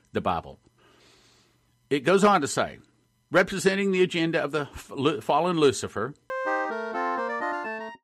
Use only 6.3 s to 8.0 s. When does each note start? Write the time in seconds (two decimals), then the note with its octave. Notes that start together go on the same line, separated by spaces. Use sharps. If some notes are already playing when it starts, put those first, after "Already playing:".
Already playing: C5
6.46 D#4 G4
6.70 A3 A#4
6.93 C4 F4 A4
7.17 A#3 C5
7.29 D5
7.40 D4 F4 D#5
7.52 F5
7.64 A3 A5
7.80 A#5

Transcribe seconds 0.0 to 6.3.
the Bible. It goes on to say, representing the agenda of the fallen Lucifer,